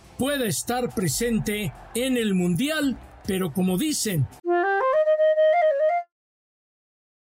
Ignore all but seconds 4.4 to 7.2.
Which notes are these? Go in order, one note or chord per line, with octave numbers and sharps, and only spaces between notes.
F4
G4
C5
D#5
D#5
D#5
D#5
F5
D#5
C#5
D#5
F5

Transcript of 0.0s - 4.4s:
pueda estar presente en el Mundial, pero como dicen,